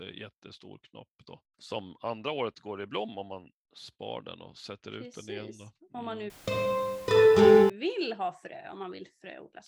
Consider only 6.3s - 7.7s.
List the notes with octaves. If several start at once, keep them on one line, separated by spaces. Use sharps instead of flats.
C5
A4 B4
G#3 G4 A4